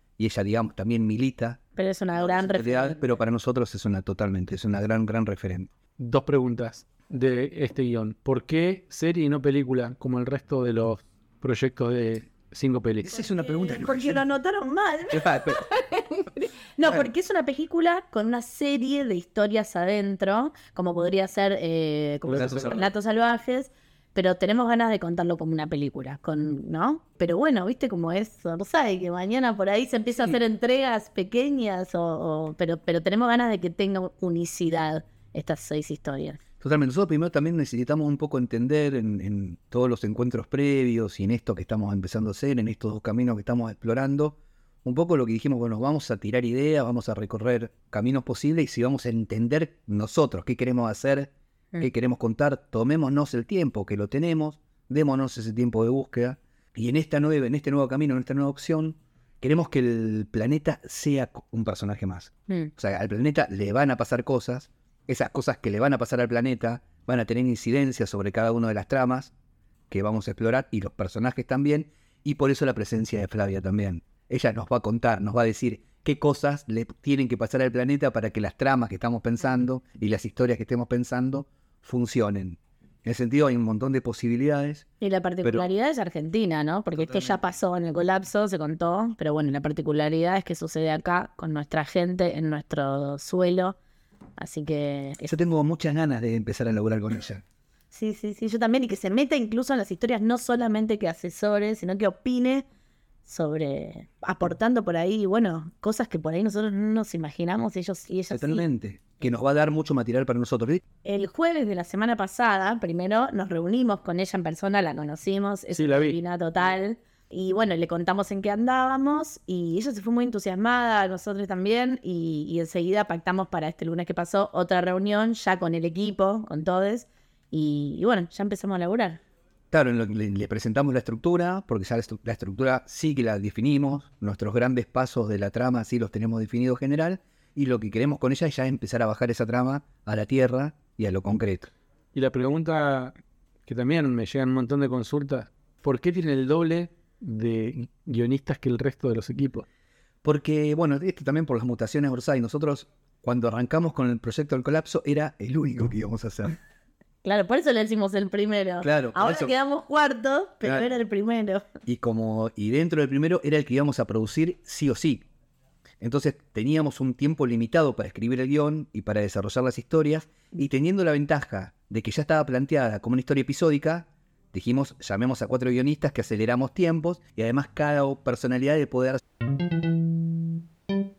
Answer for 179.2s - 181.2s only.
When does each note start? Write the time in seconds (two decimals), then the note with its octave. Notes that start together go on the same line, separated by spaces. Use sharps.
179.41 A#2
179.48 C#3
179.60 F3
179.71 E3
179.83 E3
180.89 G3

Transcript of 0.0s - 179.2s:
y ella, digamos, también milita Pero es una gran referencia. pero para nosotros es una totalmente, es una gran, gran referente. Dos preguntas de este guion. ¿Por qué serie y no película como el resto de los proyectos de cinco películas? Esa es una pregunta. que- Porque lo anotaron mal. No, porque es una película con una serie de historias adentro, como podría ser eh, como Relatos Relatos, salvajes. salvajes, pero tenemos ganas de contarlo como una película, con, ¿no? Pero bueno, viste cómo es Orsay, que mañana por ahí se empieza a hacer entregas pequeñas, o, o- pero, pero tenemos ganas de que tenga unicidad estas seis historias. Totalmente. Nosotros primero también necesitamos un poco entender en, en todos los encuentros previos y en esto que estamos empezando a hacer, en estos dos caminos que estamos explorando, un poco lo que dijimos, bueno, vamos a tirar ideas, vamos a recorrer caminos posibles y si vamos a entender nosotros qué queremos hacer, qué Mm. queremos contar, tomémonos el tiempo que lo tenemos, démonos ese tiempo de búsqueda y en esta nueva, en este nuevo camino, en esta nueva opción, queremos que el planeta sea un personaje más. Mm. O sea, al planeta le van a pasar cosas, esas cosas que le van a pasar al planeta van a tener incidencia sobre cada una de las tramas que vamos a explorar y los personajes también, y por eso la presencia de Flavia también. Ella nos va a contar, nos va a decir qué cosas le tienen que pasar al planeta para que las tramas que estamos pensando y las historias que estemos pensando funcionen. En ese sentido hay un montón de posibilidades. Y la particularidad es Argentina, ¿no? Porque esto ya Totalmente. pasó en el colapso, se contó, pero bueno, la particularidad es que sucede acá, con nuestra gente, en nuestro suelo. Así que es- Yo tengo muchas ganas de empezar a laburar con ella. sí, sí, sí, yo también, y que se meta incluso en las historias, no solamente que asesore, sino que opine sobre, aportando por ahí, bueno, cosas que por ahí nosotros no nos imaginamos, y ellos y ellas sí. Totalmente. Que nos va a dar mucho material para nosotros. El jueves de la semana pasada, primero nos reunimos con ella en persona, la conocimos, es Sí, una la vi. total. Y bueno, le contamos en qué andábamos y ella se fue muy entusiasmada, nosotros también, y, y enseguida pactamos para este lunes que pasó otra reunión ya con el equipo, con todos, y, y bueno, ya empezamos a laburar. Claro, le, le presentamos la estructura, porque ya la, estru- la estructura sí que la definimos, nuestros grandes pasos de la trama sí los tenemos definidos general, y lo que queremos con ella es ya empezar a bajar esa trama a la tierra y a lo concreto. Y la pregunta que también me llegan un montón de consultas, ¿por qué tiene el doble de guionistas que el resto de los equipos? Porque, bueno, esto también por las mutaciones Orsay, nosotros cuando arrancamos con el proyecto del colapso era el único que íbamos a hacer. Claro, por eso le decimos el primero. Claro, por Ahora eso. quedamos cuartos, pero Claro. era el primero. Y como, y dentro del primero era el que íbamos a producir sí o sí. Entonces teníamos un tiempo limitado para escribir el guion y para desarrollar las historias, y teniendo la ventaja de que ya estaba planteada como una historia episódica, dijimos, llamemos a cuatro guionistas que aceleramos tiempos, y además cada personalidad le puede dar